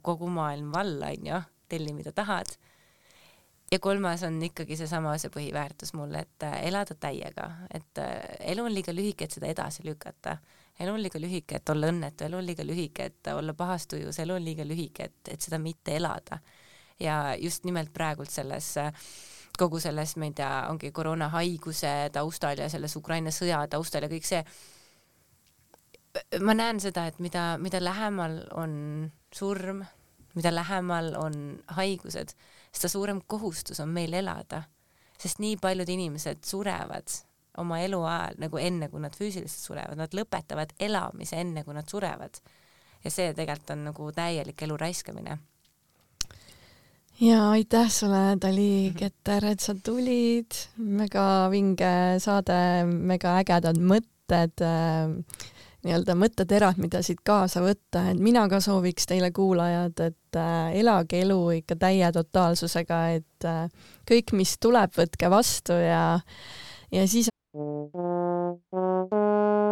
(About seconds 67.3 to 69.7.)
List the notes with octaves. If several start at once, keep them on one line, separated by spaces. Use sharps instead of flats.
D3
F3
F#3
G#3